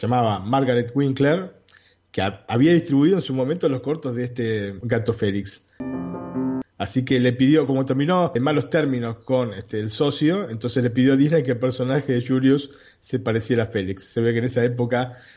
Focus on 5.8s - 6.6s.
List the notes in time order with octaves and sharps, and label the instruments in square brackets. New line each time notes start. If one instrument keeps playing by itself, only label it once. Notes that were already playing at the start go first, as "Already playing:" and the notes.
Already playing: [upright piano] E2 C3 D5
F3
F3
C3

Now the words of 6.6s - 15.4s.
Así que le pidió, como terminó en malos términos con este, el socio, entonces le pidió a Disney que el personaje de Julius se pareciera a Félix. Se ve que en esa época